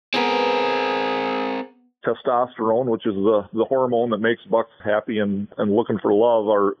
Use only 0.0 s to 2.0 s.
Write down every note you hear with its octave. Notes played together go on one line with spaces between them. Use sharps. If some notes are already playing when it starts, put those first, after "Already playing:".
B3 C4 G#4 A#4 B4 G#5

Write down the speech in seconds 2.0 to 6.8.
testosterone, which is the the hormone that makes bucks happy and and looking for love, are